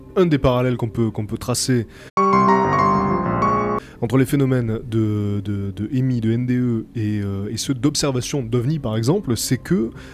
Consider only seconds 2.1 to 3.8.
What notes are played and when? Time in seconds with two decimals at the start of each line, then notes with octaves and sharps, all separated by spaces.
2.17 G3 C#6
2.33 C2 C6
2.48 C3 A#5
2.64 G1
2.73 C#6
2.79 G3 C6
2.95 C#2
3.10 F3
3.26 A#1
3.42 G#3 C#6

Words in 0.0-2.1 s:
un des parallèles qu'on peut, tracer